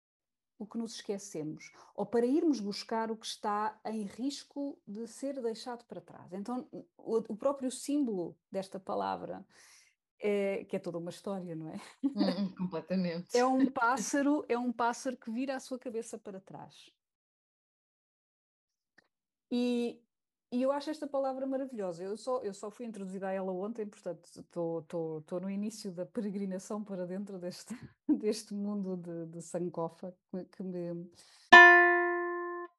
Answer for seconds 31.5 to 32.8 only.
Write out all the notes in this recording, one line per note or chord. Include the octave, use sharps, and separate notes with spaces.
F4 B5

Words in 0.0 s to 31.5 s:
o que nos esquecemos, ou para irmos buscar o que está em risco de ser deixado para trás. Então, o, o próprio símbolo desta palavra, é, que é toda uma história, não é? Hum, completamente. É um pássaro, é um pássaro que vira a sua cabeça para trás. E, e eu acho esta palavra maravilhosa. Eu só, eu só fui introduzida a ela ontem, portanto estou no início da peregrinação para dentro deste, deste mundo de, de Sankofa, que me.